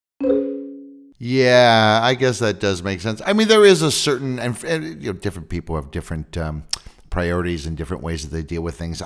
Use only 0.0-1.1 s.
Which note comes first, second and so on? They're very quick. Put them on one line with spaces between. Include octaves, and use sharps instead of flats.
C#4 C5 B4 G#4